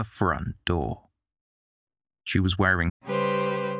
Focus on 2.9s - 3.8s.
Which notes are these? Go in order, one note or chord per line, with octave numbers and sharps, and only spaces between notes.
C#3 G3 G4 B4 C5